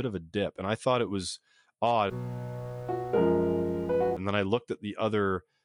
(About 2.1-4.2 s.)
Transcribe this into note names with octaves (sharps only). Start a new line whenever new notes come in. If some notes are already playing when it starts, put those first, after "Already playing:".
Already playing: B2 F#3
F#4
F#2 F3 G#3 A#4
B4
F#4